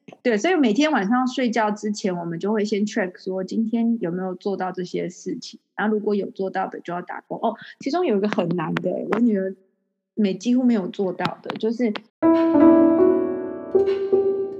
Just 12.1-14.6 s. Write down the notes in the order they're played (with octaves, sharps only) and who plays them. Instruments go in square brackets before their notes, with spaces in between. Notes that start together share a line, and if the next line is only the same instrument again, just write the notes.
[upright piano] E4
D4
E4
F#4
G4
G4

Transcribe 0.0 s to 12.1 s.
对，所以每天晚上睡觉之前，我们就会先 check 说今天有没有做到这些事情，然后如果有做到的就要打勾。哦，其中有一个很难的，我女儿每几乎没有做到的，就是